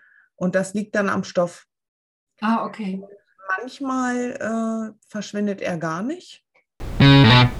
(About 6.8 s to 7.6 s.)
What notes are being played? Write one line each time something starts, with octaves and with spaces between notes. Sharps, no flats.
C#3
A2
B2